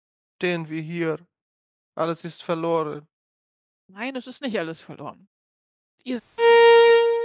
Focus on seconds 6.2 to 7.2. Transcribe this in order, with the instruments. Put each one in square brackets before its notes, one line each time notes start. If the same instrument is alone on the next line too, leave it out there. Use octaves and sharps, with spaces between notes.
[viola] A#4